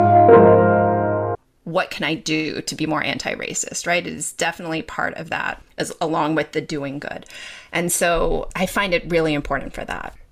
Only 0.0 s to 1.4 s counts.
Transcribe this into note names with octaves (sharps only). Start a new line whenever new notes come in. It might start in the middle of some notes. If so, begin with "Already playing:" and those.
Already playing: G#2 F4
A#4
F3 G#3 C5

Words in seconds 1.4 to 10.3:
what can I do to be more anti-racist, right? It is definitely part of that as along with the doing good. And so I find it really important for that.